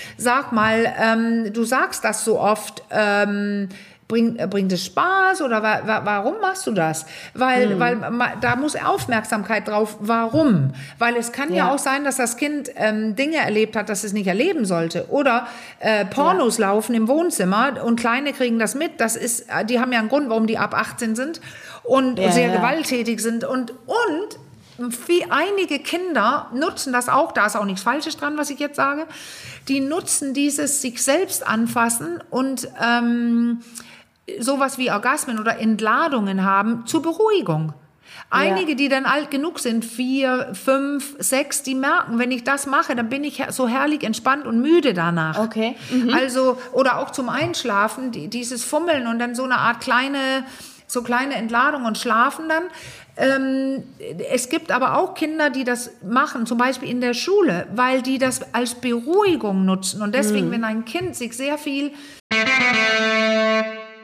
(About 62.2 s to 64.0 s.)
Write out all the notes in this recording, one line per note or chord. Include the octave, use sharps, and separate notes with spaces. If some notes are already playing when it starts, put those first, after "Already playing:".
A3
C4
B3
A3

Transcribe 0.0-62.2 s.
Sag mal, ähm, du sagst das so oft. Ähm, Bringt, äh, bringt es Spaß oder wa wa warum machst du das? Weil, Mhm. weil da muss Aufmerksamkeit drauf. Warum? Weil es kann ja, Ja. auch sein, dass das Kind ähm, Dinge erlebt hat, das es nicht erleben sollte. Oder äh, Pornos laufen im Wohnzimmer und Kleine kriegen das mit. Das ist, äh, die haben ja einen Grund, warum die ab 18 sind und Ja, sehr ja. gewalttätig sind. Und, und wie einige Kinder nutzen das auch, da ist auch nichts Falsches dran, was ich jetzt sage, die nutzen dieses sich selbst anfassen und ähm, sowas wie Orgasmen oder Entladungen haben zur Beruhigung. Einige, die dann alt genug sind, vier, fünf, sechs, die merken, wenn ich das mache, dann bin ich so herrlich entspannt und müde danach. Okay. Also, oder auch zum Einschlafen, die, dieses Fummeln und dann so eine Art kleine, so kleine Entladung und schlafen dann. Ähm, es gibt aber auch Kinder, die das machen, zum Beispiel in der Schule, weil die das als Beruhigung nutzen. Und deswegen, wenn ein Kind sich sehr viel